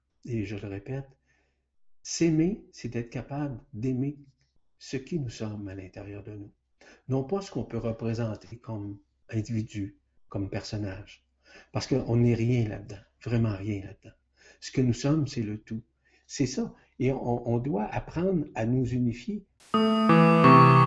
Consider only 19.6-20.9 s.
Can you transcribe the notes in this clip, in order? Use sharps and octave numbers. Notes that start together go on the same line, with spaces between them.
A3 D#6
E3 D6
C3 C#6